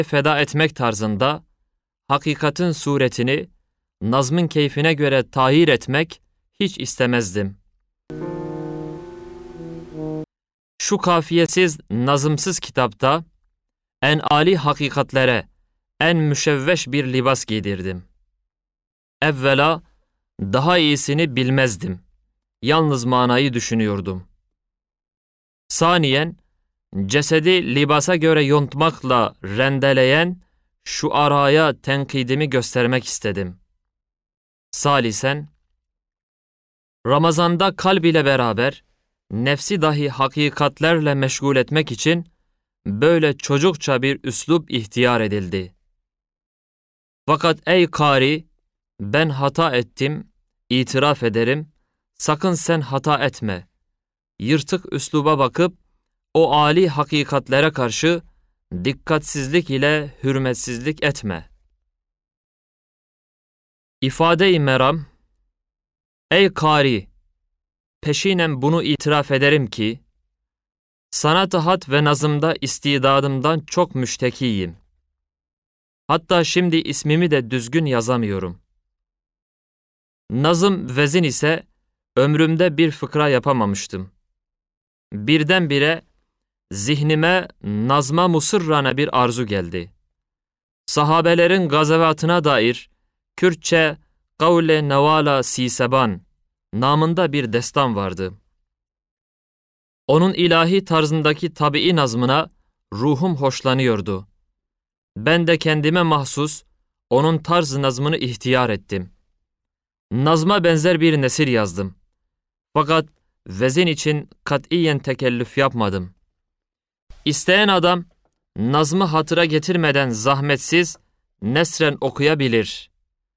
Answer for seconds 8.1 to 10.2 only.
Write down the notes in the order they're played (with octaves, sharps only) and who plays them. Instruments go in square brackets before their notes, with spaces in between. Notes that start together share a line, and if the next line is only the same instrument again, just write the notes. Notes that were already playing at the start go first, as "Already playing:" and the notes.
Already playing: [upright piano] B2 [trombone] D#3
[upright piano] F3
[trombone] E3
D#3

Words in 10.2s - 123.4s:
Şu kafiyesiz, nazımsız kitapta en ali hakikatlere, en müşevveş bir libas giydirdim. Evvela daha iyisini bilmezdim. Yalnız manayı düşünüyordum. Saniyen, cesedi libasa göre yontmakla rendeleyen şu araya tenkidimi göstermek istedim. Salisen, Ramazanda kalb ile beraber nefsi dahi hakikatlerle meşgul etmek için böyle çocukça bir üslup ihtiyar edildi. Fakat ey kari, ben hata ettim, itiraf ederim, sakın sen hata etme. Yırtık üsluba bakıp, o âli hakikatlere karşı dikkatsizlik ile hürmetsizlik etme. İfade-i meram, Ey kari, peşinen bunu itiraf ederim ki, sanat hat ve nazımda istidadımdan çok müştekiyim. Hatta şimdi ismimi de düzgün yazamıyorum. Nazım vezin ise ömrümde bir fıkra yapamamıştım. Birdenbire zihnime nazma musırrana bir arzu geldi. Sahabelerin gazavatına dair Kürtçe Kavle Nevala Siseban namında bir destan vardı. Onun ilahi tarzındaki tabii nazmına ruhum hoşlanıyordu. Ben de kendime mahsus onun tarz nazmını ihtiyar ettim. Nazma benzer bir nesir yazdım. Fakat vezin için katiyen tekellüf yapmadım. İsteyen adam nazmı hatıra getirmeden zahmetsiz nesren okuyabilir.